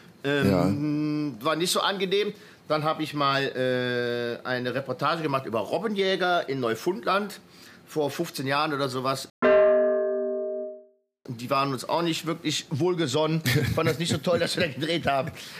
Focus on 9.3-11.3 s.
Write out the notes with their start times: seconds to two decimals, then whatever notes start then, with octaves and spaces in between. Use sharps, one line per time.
9.42 B3 G4 A4 D#5 G6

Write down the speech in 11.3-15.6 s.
Die waren uns auch nicht wirklich wohlgesonnen. Fanden das nicht so toll, dass wir da gedreht haben.